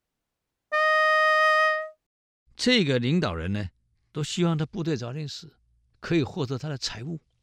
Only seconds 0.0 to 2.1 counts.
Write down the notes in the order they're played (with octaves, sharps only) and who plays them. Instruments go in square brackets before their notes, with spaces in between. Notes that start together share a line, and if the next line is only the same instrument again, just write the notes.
[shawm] D#5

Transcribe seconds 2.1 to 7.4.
这个领导人呢，都希望他部队早点死，可以获得他的财物